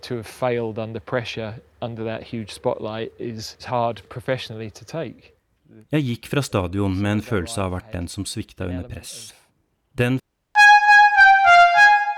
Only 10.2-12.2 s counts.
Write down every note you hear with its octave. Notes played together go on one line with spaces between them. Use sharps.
G#5
G#5
G5
F5
G#5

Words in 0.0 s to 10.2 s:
To have failed under pressure, under that huge spotlight, is hard professionally to take. Jeg gikk fra stadion med en følelse av å ha vært den som svikta under press. Den